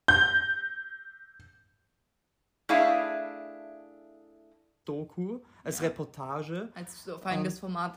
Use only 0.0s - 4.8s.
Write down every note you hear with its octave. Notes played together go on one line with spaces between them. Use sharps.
G6
A3 D4 E4 G#4 E5 F5